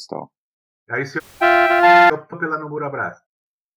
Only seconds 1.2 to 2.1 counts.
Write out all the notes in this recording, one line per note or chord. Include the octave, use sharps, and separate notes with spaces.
F4 E5 G5
F4
F5 A5